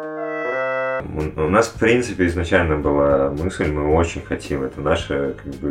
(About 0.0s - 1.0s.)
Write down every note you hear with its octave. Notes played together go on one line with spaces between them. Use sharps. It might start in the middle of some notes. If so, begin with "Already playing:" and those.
Already playing: D#3
E5
B2
C3